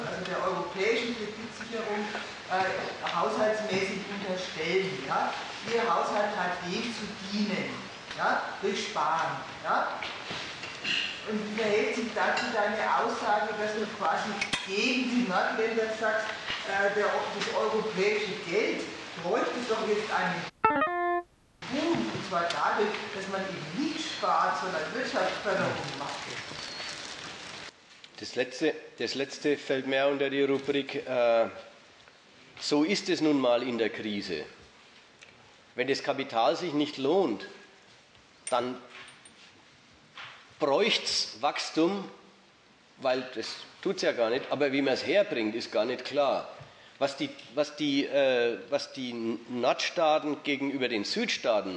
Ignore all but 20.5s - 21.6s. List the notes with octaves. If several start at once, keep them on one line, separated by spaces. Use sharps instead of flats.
A4
D4
C#4
D#5
F4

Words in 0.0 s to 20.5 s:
also der europäischen Kreditsicherung, äh, haushaltsmäßig unterstellen. Ja? Ihr Haushalt hat dem zu dienen, ja? durch Sparen. Ja? Und wie verhält sich dazu deine Aussage, dass du quasi gegen die Nordländer sagst, äh, der, das europäische Geld bräuchte doch jetzt einen